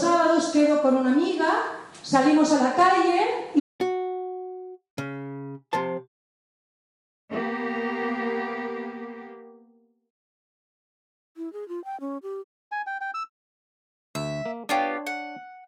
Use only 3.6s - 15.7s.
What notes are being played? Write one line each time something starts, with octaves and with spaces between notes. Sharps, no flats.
F#4
C#3
C3 F3 C5 A5
A#3 B3 G4
E4
G#4
F4
G5
C#4
G4
G#5
G5
G5
E6
D2 E5
A#3
B3 D4 F4 G4 C#5 D5
F#5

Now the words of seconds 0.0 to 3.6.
sábados quedo con una amiga, salimos a la calle e